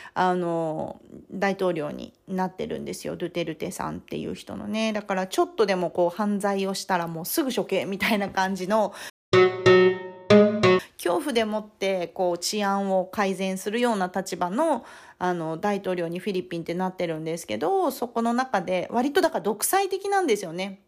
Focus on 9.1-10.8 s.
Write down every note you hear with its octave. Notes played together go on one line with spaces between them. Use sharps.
F#3
F#3
G#3
F#3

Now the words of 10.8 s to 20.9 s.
恐怖でもってこう治安を改善するような立場の、あの、大統領にフィリピンってなってるんですけど、そこの中で割とだから独裁的なんですよね。